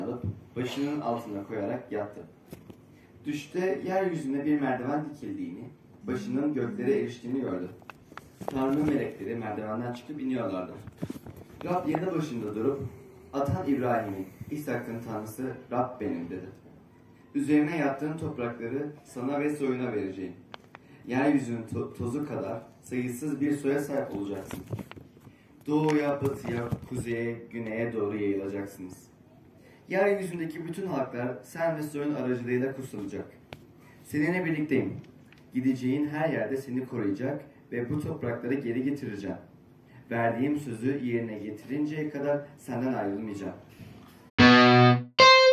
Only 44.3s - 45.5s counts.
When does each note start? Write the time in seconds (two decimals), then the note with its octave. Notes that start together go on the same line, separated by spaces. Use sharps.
44.40 B2
45.20 C5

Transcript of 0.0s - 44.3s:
alıp başının altına koyarak yattı. Düşte yeryüzünde bir merdiven dikildiğini, başının göklere eriştiğini gördü. Tanrı melekleri merdivenden çıkıp iniyorlardı. Rab yanı başında durup, Atan İbrahim'in, İshak'ın tanrısı Rab benim dedi. Üzerine yattığın toprakları sana ve soyuna vereceğim. Yeryüzünün to- tozu kadar sayısız bir soya sahip olacaksın. Doğuya, batıya, kuzeye, güneye doğru yayılacaksınız. Yeryüzündeki bütün halklar sen ve soyun aracılığıyla kutsanacak. Seninle birlikteyim. Gideceğin her yerde seni koruyacak ve bu toprakları geri getireceğim. Verdiğim sözü yerine getirinceye kadar senden ayrılmayacağım.